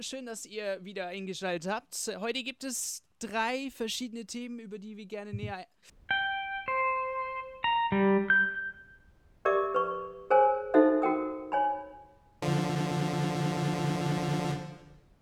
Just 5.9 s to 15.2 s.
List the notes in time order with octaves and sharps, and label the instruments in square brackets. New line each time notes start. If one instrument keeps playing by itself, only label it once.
[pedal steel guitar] G5
C5
A#5
G3
G6
[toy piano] G4 A#4 D5 E5 D6
B4 C#6
G#4 A#4 C5 C#5 G#5
D#4 F#4 A4 C5 E5
F#4 A#4 G5 D#6
C#5 G#5 B5
[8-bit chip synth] D3 F3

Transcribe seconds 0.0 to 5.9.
Schön, dass ihr wieder eingeschaltet habt. Heute gibt es drei verschiedene Themen, über die wir gerne näher